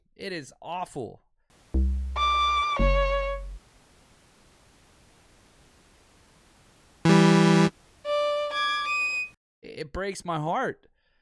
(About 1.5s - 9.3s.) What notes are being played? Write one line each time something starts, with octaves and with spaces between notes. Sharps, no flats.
C2
D6
F#1 C#5
E3 G3
D5
D6 G#6
D#7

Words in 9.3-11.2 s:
It breaks my heart